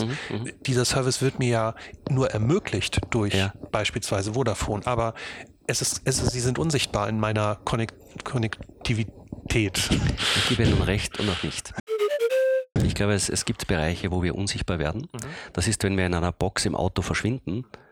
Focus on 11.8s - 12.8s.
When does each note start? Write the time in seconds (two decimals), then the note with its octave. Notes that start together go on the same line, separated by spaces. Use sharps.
11.88 A4
11.99 G#4
12.09 D5
12.20 A#4
12.30 C5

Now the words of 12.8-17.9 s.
Ich glaube, es, es gibt Bereiche, wo wir unsichtbar werden. Mhm. Das ist, wenn wir in einer Box im Auto verschwinden,